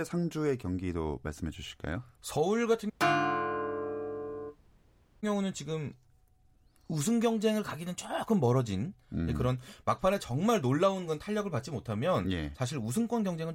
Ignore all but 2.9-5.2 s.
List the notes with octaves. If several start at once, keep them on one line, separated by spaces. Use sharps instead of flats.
G#2 D3 F4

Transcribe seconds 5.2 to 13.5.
경우는 지금 우승 경쟁을 가기는 조금 멀어진 음. 그런 막판에 정말 놀라운 건 탄력을 받지 못하면 예. 사실 우승권 경쟁은